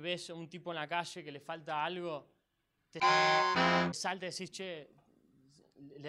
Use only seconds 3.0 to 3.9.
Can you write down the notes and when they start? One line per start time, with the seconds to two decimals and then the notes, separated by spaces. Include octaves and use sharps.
3.03 F#3 D#5 G5 C6
3.56 F2 G#3 C4 E4